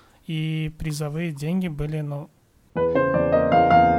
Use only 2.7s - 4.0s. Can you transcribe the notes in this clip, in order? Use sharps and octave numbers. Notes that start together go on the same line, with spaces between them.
E2 B4
C#3 C5
E2 D5
A#3 D#5
E2 F5
E2 F5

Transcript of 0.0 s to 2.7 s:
и призовые деньги были, ну,